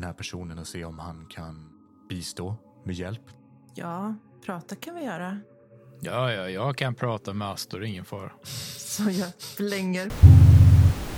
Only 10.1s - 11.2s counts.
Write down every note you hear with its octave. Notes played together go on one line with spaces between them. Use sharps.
F2 G#2 C3 D#3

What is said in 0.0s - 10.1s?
den här personen och se om han kan bistå med hjälp? Ja, prata kan vi göra. Ja, ja, jag kan prata med Astor, ingen fara. Så jag blänger